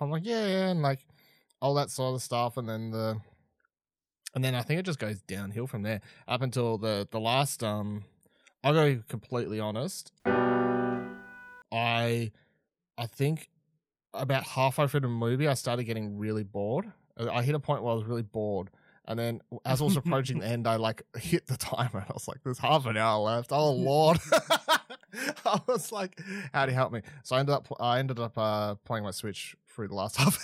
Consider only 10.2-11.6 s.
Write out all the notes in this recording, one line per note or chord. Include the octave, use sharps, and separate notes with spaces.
B1 B2 G3 B3 B4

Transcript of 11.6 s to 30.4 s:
I I think about halfway through the movie, I started getting really bored. I I hit a point where I was really bored. And then as I was approaching the end, I like hit the timer and I was like, there's half an hour left. Oh Lord. I was like, how do you help me? So I ended up, I ended up, uh, playing my Switch through the last half